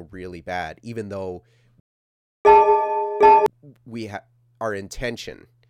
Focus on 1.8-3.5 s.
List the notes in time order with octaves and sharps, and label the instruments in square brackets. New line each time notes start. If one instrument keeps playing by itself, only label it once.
[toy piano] G#4 D#5 A5
G#4 D#5 A5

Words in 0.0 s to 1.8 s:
really bad, even though